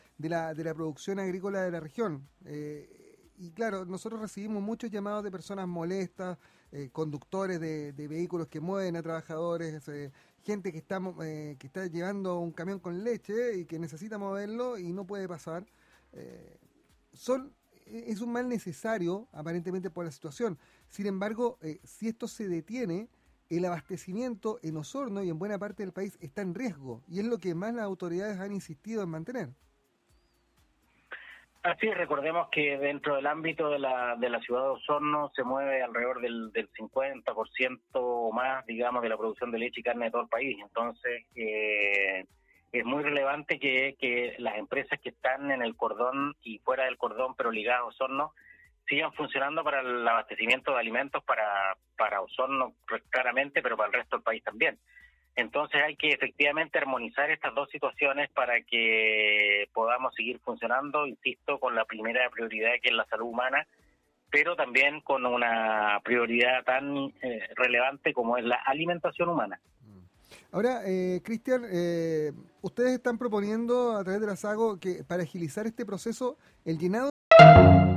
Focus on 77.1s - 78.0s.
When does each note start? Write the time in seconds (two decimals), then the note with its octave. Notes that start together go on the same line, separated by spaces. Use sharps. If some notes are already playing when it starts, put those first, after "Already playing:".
77.31 E5
77.39 D#3 F5
77.56 F#2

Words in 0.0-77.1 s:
de la, de la producción agrícola de la región. Eh, y claro, nosotros recibimos muchos llamados de personas molestas, eh, conductores de, vehículos que mueven a trabajadores, eh, gente que está, eh, que está llevando un camión con leche y que necesita moverlo y no puede pasar. son es un mal necesario, aparentemente por la situación. Sin embargo, si esto se detiene, el abastecimiento en Osorno y en buena parte del país está en riesgo y es lo que más las autoridades han insistido en mantener. Así recordemos que dentro del ámbito de la, de la ciudad de Osorno se mueve alrededor del, del 50% o más, digamos, de la producción de leche y carne de todo el país. Entonces, eh, es muy relevante que, que las empresas que están en el cordón y fuera del cordón, pero ligadas a Osorno, sigan funcionando para el abastecimiento de alimentos para, para Osorno claramente, pero para el resto del país también. Entonces hay que efectivamente armonizar estas dos situaciones para que podamos seguir funcionando, insisto, con la primera prioridad que es la salud humana, pero también con una prioridad tan eh, relevante como es la alimentación humana. Ahora, eh, Cristian, eh, ustedes están proponiendo a través de la SAGO que para agilizar este proceso, el llenado